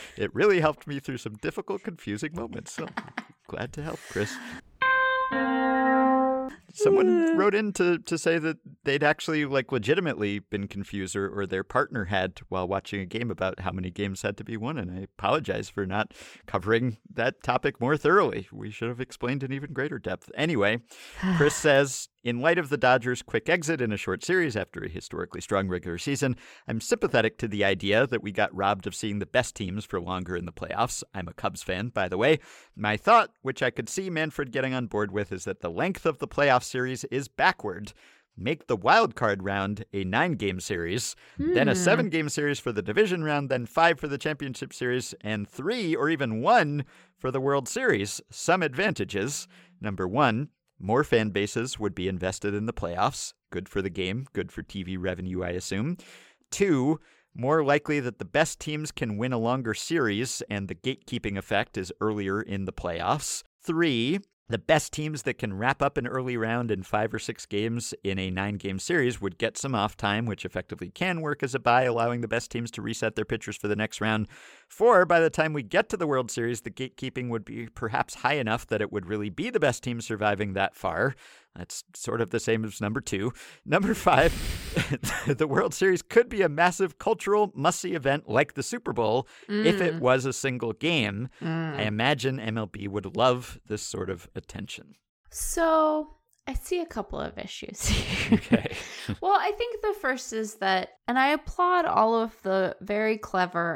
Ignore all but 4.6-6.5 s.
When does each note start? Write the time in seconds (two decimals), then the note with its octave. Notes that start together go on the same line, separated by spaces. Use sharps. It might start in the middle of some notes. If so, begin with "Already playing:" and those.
4.82 C5
5.32 A#3 C4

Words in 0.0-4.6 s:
It really helped me through some difficult, confusing moments. So glad to help, Chris.